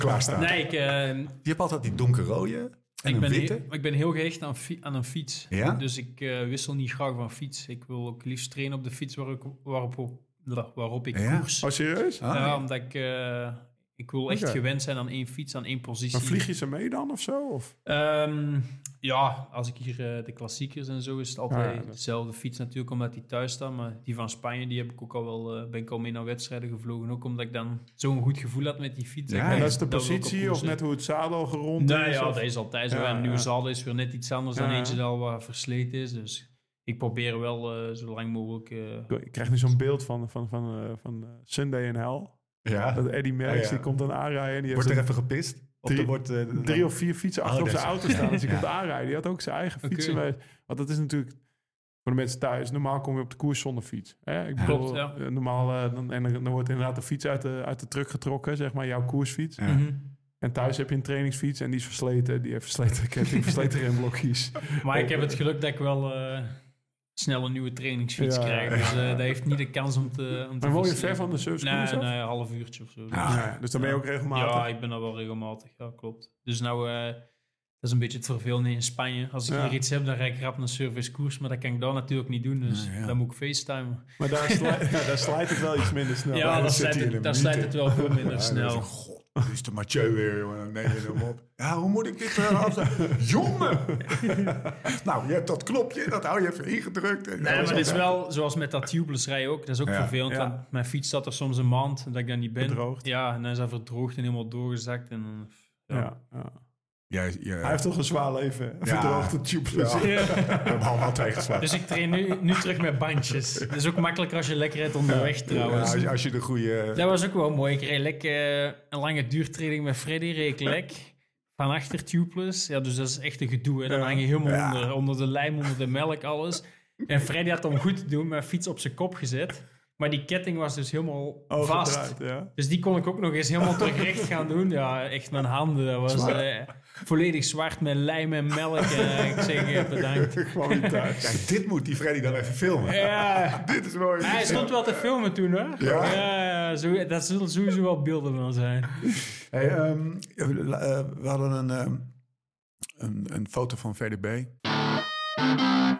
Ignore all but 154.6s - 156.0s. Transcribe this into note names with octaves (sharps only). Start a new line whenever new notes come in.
A2 D3
D#5
D3 C4
G3 C4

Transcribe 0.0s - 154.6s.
klaar staan. Nee, ik, Je hebt altijd die donkerrode en ik, een ben witte. heel, ik ben heel gehecht aan, fi- aan een fiets. Ja? Dus ik eh, wissel niet graag van fiets. Ik wil ook liefst trainen op de fiets waarop, waarop, waarop ik Ja? koers. Oh, serieus? Ah, ja, ja. omdat ik, eh, ik wil echt gewend zijn aan één fiets, aan één positie. Maar vlieg je ze mee dan of zo? Of? Ehm, Ja, als ik hier eh, de klassiekers en zo is het altijd Ja, dezelfde fiets natuurlijk, omdat die thuis staan. Maar die van Spanje, die heb ik ook al wel, eh, ben ik al mee naar wedstrijden gevlogen. Ook omdat ik dan zo'n goed gevoel had met die fiets. Ja, En dat is de positie of net hoe het zadel gerond Nee, is? ja, of- dat is altijd zo. Ja, en een nieuwe ja. zadel is weer net iets anders dan eentje ja. dat al wat versleten is. Dus ik probeer wel eh, zo lang mogelijk... eh, Ik krijg nu zo'n beeld van, van, van, eh, van Sunday in Hell. Ja. Dat Eddie Merckx, Ja, ja. die komt dan aanrijden. En die heeft Wordt er een- even gepist? Of Drie- er wordt, eh, drie of vier fietsen achter Oh, op zijn auto staan. Dus Ja. komt aanrijden. Die had ook zijn eigen fietsen. mee. Want dat is natuurlijk... Voor de mensen thuis, normaal kom je op de koers zonder fiets. Hè? Ik bedoel, ja. eh, normaal, eh, dan, en dan, wordt inderdaad de fiets uit de, uit de truck getrokken, zeg maar, jouw koersfiets. Ja. mhm. En thuis heb je een trainingsfiets en die is versleten. Die heeft versleten ketting, versleten remblokjes. Maar ik heb het geluk dat ik wel eh, snel een nieuwe trainingsfiets Ja, krijg. ja. Dus eh, dat heeft niet de kans om te... Om te Maar woon je ver van de service Nee, nee, een half uurtje of zo. Ja, dus dan ben je ook regelmatig. Ja, ik ben daar wel regelmatig. Ja, klopt. Dus nou, eh, dat is een beetje het vervelende in Spanje. Als ik Ja. hier iets heb, dan rijd ik rap naar service koers. Maar dat kan ik daar natuurlijk niet doen. Dus ja. dan moet ik facetimen. Maar daar, slijt, ja, daar slijt het wel iets minder snel. Ja, dan dan zit slijt het, dan slijt het wel veel minder snel. God, dat is de Mathieu weer, jongen. Dan neem je hem op. Ja, hoe moet ik dit uh, jongen! nou, je hebt dat knopje, dat hou je even ingedrukt. En Nee, maar dit is wel zoals met dat tubeless rijden ook. Dat is ook Ja. vervelend. Ja. Want mijn fiets staat er soms een maand dat ik dan niet ben. Verdroogd. Ja, en dan is dat verdroogd en helemaal doorgezakt. En, ja. Ja, ja. Jij, je, Hij heeft toch een zwaar leven. Ja. Verdroogde tubeless. Ja. We hebben allemaal twee geslagen. Dus ik train nu, nu terug met bandjes. Dat is ook makkelijker als je lekker rijdt onderweg Ja, trouwens. als, je, als je de goede... Dat was ook wel mooi. Ik reed lekker eh, een lange duurtraining met Freddy, reed ik lek. Van achter tubeless. Ja, dus dat is echt een gedoe. Hè. Dan hang je helemaal Ja. onder, onder de lijm, onder de melk, alles. En Freddy had om goed te doen mijn fiets op zijn kop gezet. Maar die ketting was dus helemaal vast. Ja. Dus die kon ik ook nog eens helemaal terug recht gaan doen. Ja, echt mijn handen. Dat was eh, volledig zwart met lijm en melk. En ik zeg eh, bedankt. Kwaliteit. Kijk, dit moet die Freddy dan even filmen. Ja, Dit is mooi. hij stond wel te filmen toen hoor. Ja? ja zo, dat zullen sowieso wel beelden van zijn. Hey, ehm, we eh, we hadden een, ehm, een, een foto van VDB